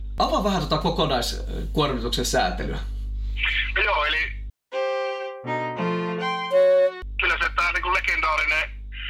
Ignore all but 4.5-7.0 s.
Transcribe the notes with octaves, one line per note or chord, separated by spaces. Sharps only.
G4 C5
B2 D3 D#4
F3 A3 F4
G5 C6
F#4 C#5